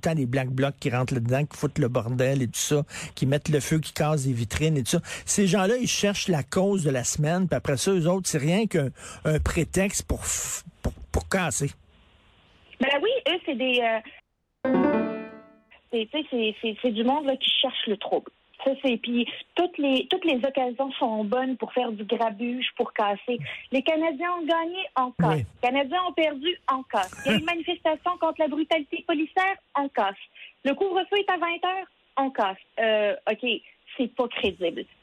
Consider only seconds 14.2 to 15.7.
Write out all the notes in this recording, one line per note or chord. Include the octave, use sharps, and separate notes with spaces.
C4
F#3
D4
A3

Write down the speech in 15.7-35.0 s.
c'est, tu sais, c'est, c'est, c'est du monde là, qui cherche le trouble. Ça, c'est puis toutes les toutes les occasions sont bonnes pour faire du grabuge, pour casser. Les Canadiens ont gagné en casse. Oui. Les Canadiens ont perdu en casse. Il y a une manifestation contre la brutalité policière, en casse. Le couvre-feu est à 20 heures, en casse. Euh, ok, c'est pas crédible.